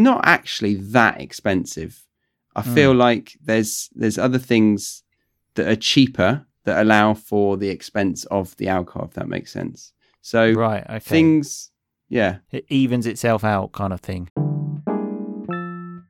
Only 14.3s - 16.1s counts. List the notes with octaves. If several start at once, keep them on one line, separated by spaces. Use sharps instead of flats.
D3 E3 G3
G3 G#3 A#3 D4 E4 G#4
F3 E6 A6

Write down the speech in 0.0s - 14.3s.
not actually that expensive. I Mm. feel like there's there's other things that are cheaper that allow for the expense of the alcohol, if that makes sense. So Right. Okay. things, yeah, it evens itself out, kind of thing.